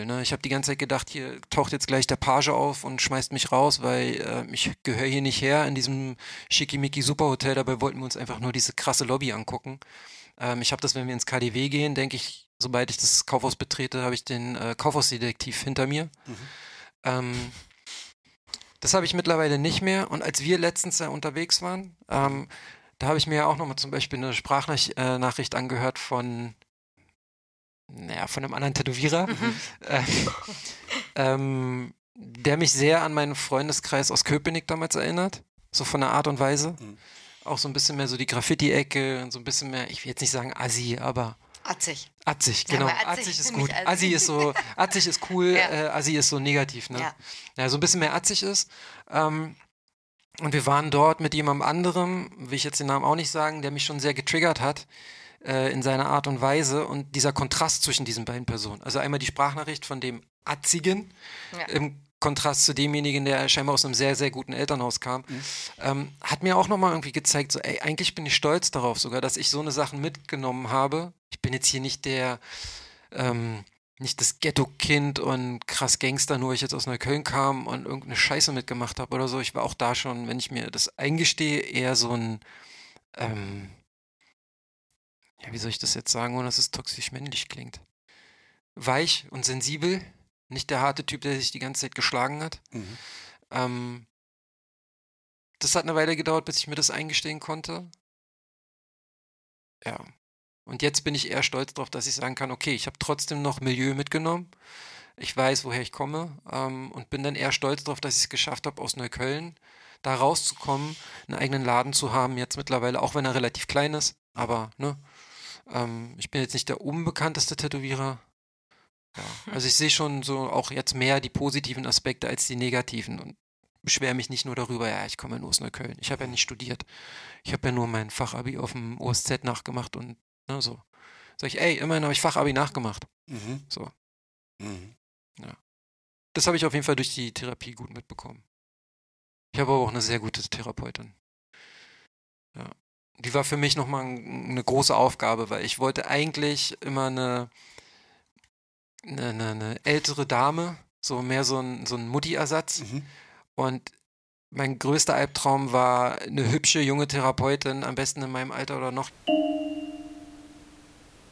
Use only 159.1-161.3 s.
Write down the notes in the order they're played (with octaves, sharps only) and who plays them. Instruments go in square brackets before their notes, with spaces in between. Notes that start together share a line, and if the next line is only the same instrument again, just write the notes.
[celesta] D4 D#4 D#5 F5 F7 F#7